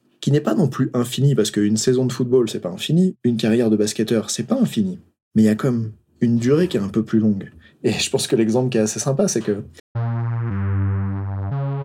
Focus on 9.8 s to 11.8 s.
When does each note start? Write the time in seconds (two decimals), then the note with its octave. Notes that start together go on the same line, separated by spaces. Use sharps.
9.95 A#2
10.50 G2
11.51 C#3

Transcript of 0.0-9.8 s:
qui n'est pas non plus infini, parce qu'une saison de football, c'est pas infini, une carrière de basketteur, c'est pas infini. Mais il y a comme une durée qui est un peu plus longue. Et je pense que l'exemple qui est assez sympa, c'est que